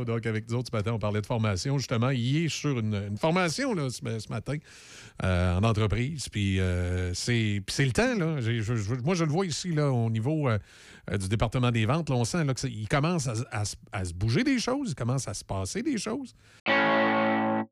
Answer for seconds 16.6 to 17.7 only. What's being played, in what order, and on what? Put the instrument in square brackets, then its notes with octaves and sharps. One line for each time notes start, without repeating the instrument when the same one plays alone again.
[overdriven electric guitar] A2 C#4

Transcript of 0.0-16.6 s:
Donc avec nous autres ce matin, on parlait de formation. Justement, il est sur une, une formation là, ce, ce matin euh, en entreprise. Puis euh, c'est puis c'est le temps. Là. J'ai- je- je- moi, je le vois ici là, au niveau euh, du département des ventes. Là, on sent là, qu'il commence à, à se- à se bouger des choses, il commence à se passer des choses.